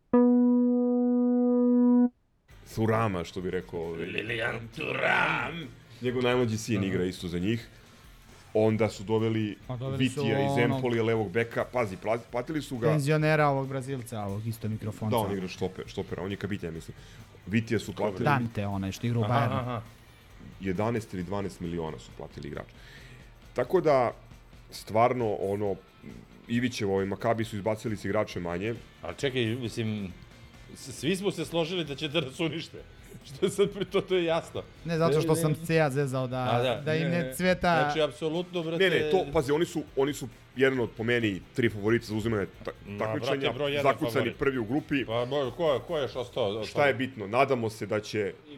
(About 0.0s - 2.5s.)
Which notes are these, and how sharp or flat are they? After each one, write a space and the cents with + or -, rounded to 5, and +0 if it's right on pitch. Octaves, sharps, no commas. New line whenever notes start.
B3 -15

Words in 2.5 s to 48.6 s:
Thurama, što bi rekao. Ovaj, Lilian Thuram. Njegov najmlađi sin igra isto za njih. Onda su doveli A doveli su Vitija iz onog- Empolija, levog beka. Pazi, pla- platili su ga... Penzionera ovog Brazilca, ovog isto mikrofonca. Da, on igra štoper, štopera, on je kapitan, mislim. Vitija su platili... Dante, onaj što igra u Bayernu. aha. 11 ili 12 miliona su platili igrač. Tako da, stvarno, ono, Ivićevo i Makabi su izbacili s igrače manje. Ali čekaj, mislim, svi smo se složili da će da nas unište. Što je sad pri to, to je jasno. Ne zato što sam se ja zezao da, A, da, im ne cveta... Znači, apsolutno, brate... Ne, ne, to, pazi, oni su, oni su jedan od, po meni, tri favorita za uzimanje ta, Ma, takmičenja, zakucani favorit. prvi u grupi. Pa, ko, je- ko je još ostao? Šta je bitno? Nadamo se da će